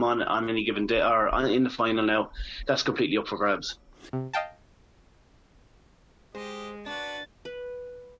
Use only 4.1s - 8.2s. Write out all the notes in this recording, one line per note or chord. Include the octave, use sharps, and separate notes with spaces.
C3
D#5 F5 G5 A5
G#3 G4 C5 D#5
D4 F#4 B4 A6
B4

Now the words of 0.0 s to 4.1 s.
on on any given day or in the final now that's completely up for grabs.